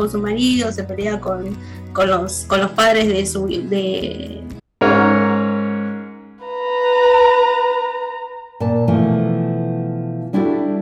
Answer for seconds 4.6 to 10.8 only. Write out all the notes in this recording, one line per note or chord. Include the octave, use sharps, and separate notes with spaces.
G#2 C#4 A#4 C#5 F#5
B4 A#5
A#2 A5
B2 E3 F3 A3
G3 D4 E4 F#4 G4 A4